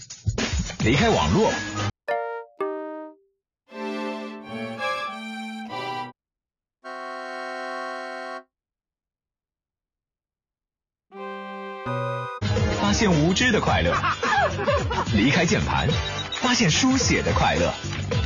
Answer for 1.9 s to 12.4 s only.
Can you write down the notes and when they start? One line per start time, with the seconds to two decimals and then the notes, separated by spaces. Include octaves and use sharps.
2.08 A#4 D5 F5
2.61 D#4 G4
3.72 A3 D4 G4 C5 E5 A5
4.46 A#2 A3 C#5 G5
4.79 C5 D5 G#5 D6 E6 G#6
5.09 A3 G5
5.70 G#1 B2 G4 B5
6.85 C4 F#4 E5 C#6 F6 G6
11.13 G3 G4 C5
11.86 B2 B4 C#5 D#6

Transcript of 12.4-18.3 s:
发现无知的快乐，离开键盘，发现书写的快乐，